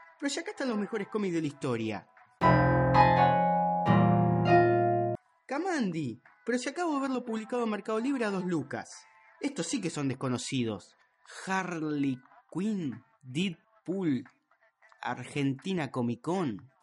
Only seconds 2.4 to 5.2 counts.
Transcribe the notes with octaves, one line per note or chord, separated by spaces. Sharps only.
F1 C#2 C3 G5 B5
D#5 G#5 A5 B5 C6 D#6
C#5 F#5 G#5
E2 A#2 G3 A#3
F4 D#5 F5